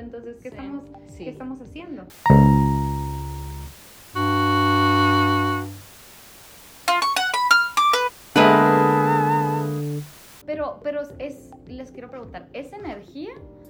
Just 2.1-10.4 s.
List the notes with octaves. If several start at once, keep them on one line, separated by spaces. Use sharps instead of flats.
C#2 A#5
G2 F#4
F4
C#6
F#5
B5
F6
D6
B4
D3 G#3 A#3 B3 G#4 B4 E5 A5